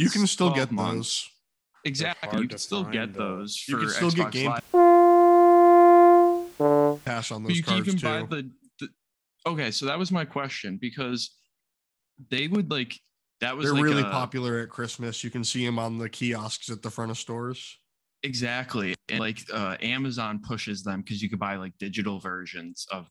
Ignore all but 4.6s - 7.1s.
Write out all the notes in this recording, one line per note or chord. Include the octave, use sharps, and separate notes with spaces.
F4
D3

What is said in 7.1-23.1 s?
Pass on But those you can cards even too. buy the, the okay so that was my question because they would like that was They're like really a- popular at Christmas. You can see them on the kiosks at the front of stores. Exactly and like uh, amazon pushes them because you could buy like digital versions of